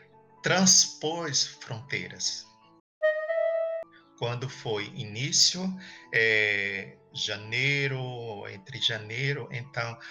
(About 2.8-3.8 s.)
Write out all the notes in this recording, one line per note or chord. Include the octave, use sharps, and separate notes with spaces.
D#5
E5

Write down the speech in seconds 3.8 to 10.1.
Quando foi início, é, janeiro, entre janeiro, então,